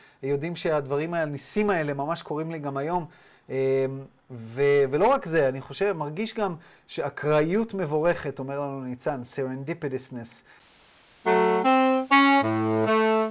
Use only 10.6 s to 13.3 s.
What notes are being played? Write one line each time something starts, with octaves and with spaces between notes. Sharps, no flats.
F#3 A3
C4
C#4
A2
A3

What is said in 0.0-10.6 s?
יודעים שהדברים הניסים האלה ממש קורים לי גם היום. ו, ולא רק זה, אני חושב, מרגיש גם שאקראיות מבורכת, אומר לנו ניצן, serendipitousness,